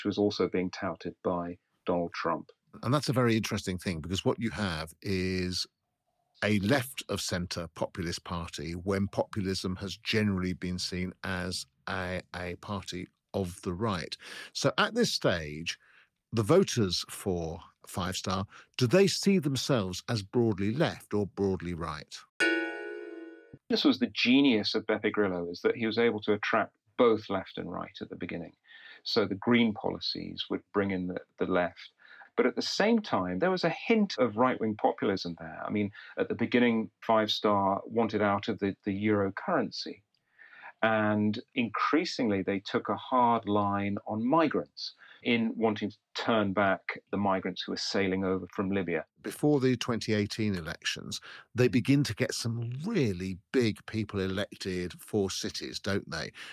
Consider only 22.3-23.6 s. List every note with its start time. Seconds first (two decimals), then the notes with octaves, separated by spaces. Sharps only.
22.40 E4 F4 G#4 A#4 C#5 G#5 F#6 A6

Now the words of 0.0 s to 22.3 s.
was also being touted by Donald Trump. And that's a very interesting thing because what you have is a left of centre populist party when populism has generally been seen as a, a party of the right. So at this stage, the voters for Five Star, do they see themselves as broadly left or broadly right?